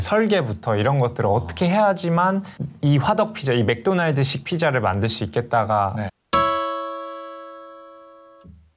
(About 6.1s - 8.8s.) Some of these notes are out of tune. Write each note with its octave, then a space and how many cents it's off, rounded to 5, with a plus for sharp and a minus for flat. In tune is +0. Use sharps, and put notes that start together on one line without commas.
E4 +0 C#5 +0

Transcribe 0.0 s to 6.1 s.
설계부터 이런 것들을 어떻게 해야지만 이 화덕 피자, 이 맥도날드식 피자를 만들 수 있겠다가 네.